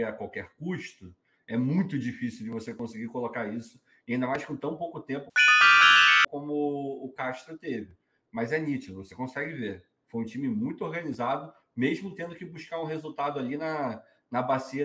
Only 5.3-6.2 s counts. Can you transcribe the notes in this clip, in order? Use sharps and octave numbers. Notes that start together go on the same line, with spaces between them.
F#6 A6 D7 D#7 F#7
D#6 A6
D6 F6 G6 B6 F7
E6 F#6 G#6 D7 F7 G7
E7 F7
C#7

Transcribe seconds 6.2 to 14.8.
como o Castro teve. Mas é nítido, você consegue ver. Foi um time muito organizado, mesmo tendo que buscar um resultado ali na, na bacia